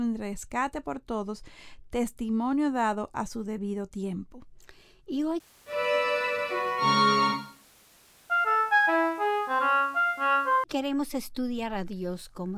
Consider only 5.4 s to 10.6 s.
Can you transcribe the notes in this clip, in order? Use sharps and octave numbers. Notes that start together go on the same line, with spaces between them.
B4 D5 E6
F#4 B4
C#3 G#3 A#5 C#6 F6
F5
A4
G#5
E4
G#4
C4
C#4
F5
C#4
C5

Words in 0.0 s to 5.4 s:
en rescate por todos, testimonio dado a su debido tiempo. Y hoy